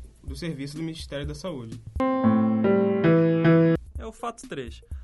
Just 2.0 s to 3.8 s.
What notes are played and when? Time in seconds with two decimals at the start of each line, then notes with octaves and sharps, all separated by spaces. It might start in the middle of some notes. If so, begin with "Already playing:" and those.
Already playing: C4
2.24 A2
2.64 G3
3.04 E3
3.44 E3